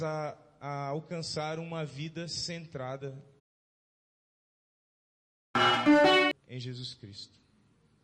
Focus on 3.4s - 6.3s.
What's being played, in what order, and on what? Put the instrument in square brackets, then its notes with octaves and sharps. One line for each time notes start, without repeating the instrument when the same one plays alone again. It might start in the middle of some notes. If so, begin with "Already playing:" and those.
[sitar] A#2
D4
F#4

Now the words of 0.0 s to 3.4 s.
a, a alcançar uma vida centrada